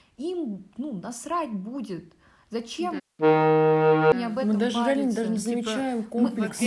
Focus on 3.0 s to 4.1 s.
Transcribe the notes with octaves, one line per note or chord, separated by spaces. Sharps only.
D#3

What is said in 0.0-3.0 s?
Им, ну, насрать будет. Зачем Да.